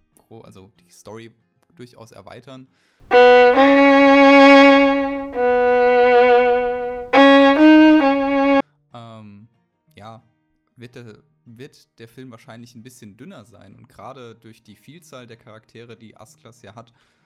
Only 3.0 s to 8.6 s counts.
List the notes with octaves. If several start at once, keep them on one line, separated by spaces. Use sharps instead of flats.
B3
C#4
B3
C#4
D#4
C#4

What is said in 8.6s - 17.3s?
Ähm, ja, wird der, wird der Film wahrscheinlich ein bisschen dünner sein. Und gerade durch die Vielzahl der Charaktere, die Asklas ja hat,